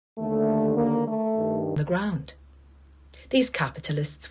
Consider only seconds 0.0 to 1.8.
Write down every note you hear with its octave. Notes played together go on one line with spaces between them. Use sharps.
D#2 D3 A3
A#3
A3
G2 D#3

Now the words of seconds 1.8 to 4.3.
the ground. These capitalists